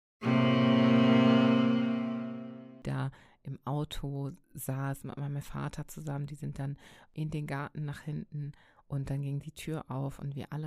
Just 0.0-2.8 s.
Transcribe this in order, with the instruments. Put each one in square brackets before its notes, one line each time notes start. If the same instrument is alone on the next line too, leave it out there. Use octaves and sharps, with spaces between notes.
[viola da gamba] A2 C3 A#3